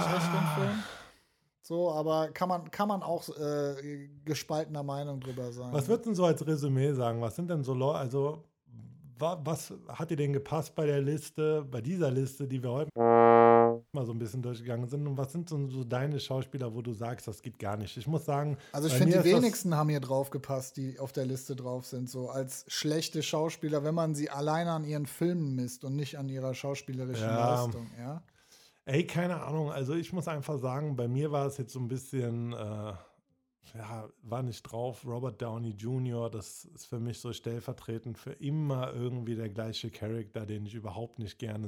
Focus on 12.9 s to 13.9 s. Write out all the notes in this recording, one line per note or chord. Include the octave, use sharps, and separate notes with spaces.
A#2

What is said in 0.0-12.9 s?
ah. echt, den Film. So, aber kann man, kann man auch äh, gespaltener Meinung drüber sein. Was würdest du so als Resümee sagen? Was sind denn so Leute, also wa- was hat dir denn gepasst bei der Liste, bei dieser Liste, die wir heute